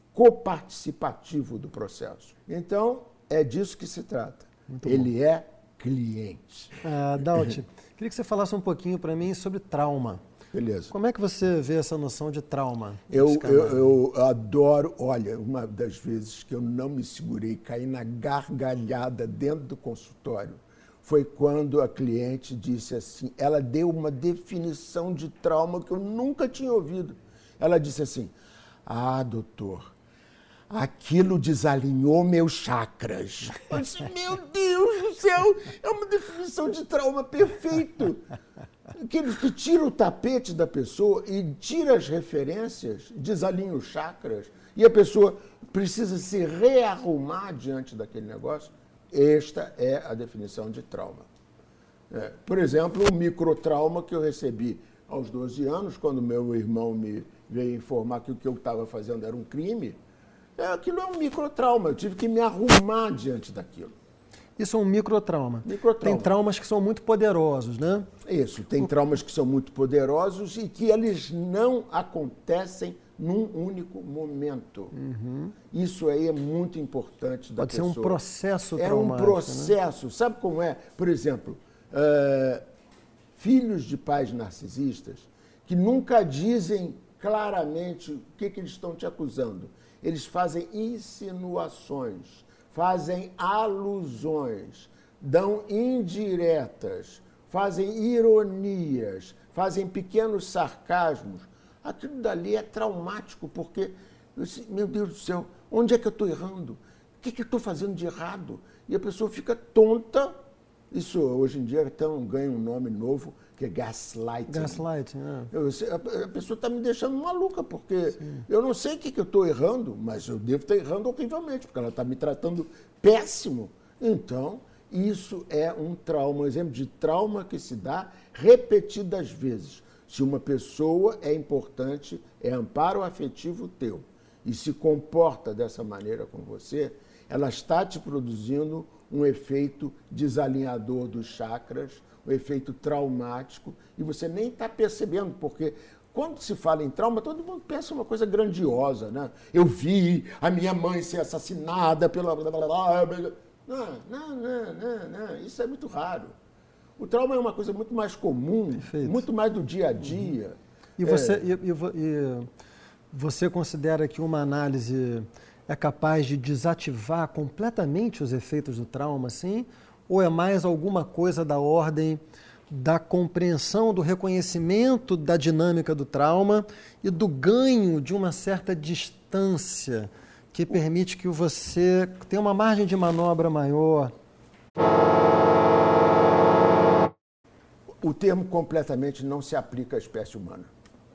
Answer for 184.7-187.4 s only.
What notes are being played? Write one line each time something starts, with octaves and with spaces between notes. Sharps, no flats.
F#2 A2 D#3 F3 F#3